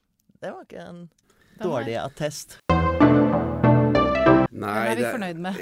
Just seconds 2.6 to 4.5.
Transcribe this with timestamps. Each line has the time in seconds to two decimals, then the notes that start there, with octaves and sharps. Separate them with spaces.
2.69 E2 C5
3.00 B2 A3 D4
3.32 E2
3.63 B2 A3 D4
3.95 C2 D5
4.15 E5
4.26 C3 G3 C4 E4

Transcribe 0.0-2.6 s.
Det var ikke en dårlig attest.